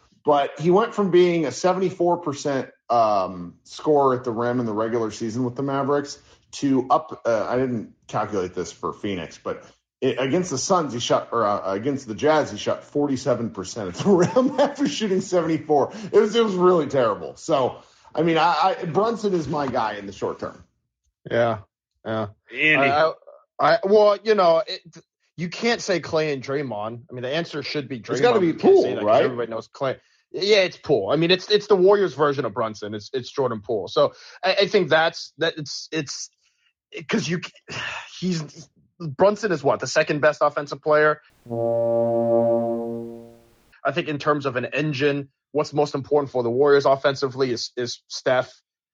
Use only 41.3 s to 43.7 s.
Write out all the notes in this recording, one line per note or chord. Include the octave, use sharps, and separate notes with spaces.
A#2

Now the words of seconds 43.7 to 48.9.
I think in terms of an engine, what's most important for the Warriors offensively is is Steph.